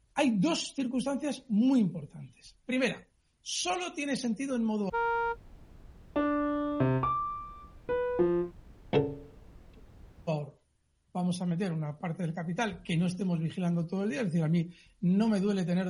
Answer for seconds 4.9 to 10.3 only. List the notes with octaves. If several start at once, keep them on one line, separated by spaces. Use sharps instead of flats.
A#4
D4
C3
D6
B4
F3
C#2 D3 A#4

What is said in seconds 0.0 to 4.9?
hay dos circunstancias muy importantes. Primera, solo tiene sentido en modo